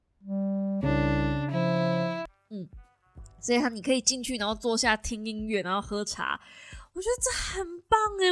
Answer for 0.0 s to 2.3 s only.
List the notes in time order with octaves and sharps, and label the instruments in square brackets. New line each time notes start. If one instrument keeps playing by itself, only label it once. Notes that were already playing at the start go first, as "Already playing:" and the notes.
[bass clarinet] G3
[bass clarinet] C2 [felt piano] C#3 [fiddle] D4
[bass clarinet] F3 [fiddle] E4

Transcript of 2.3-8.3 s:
嗯。所以他你可以进去，然后坐下听音乐，然后喝茶。我觉得这很棒哎！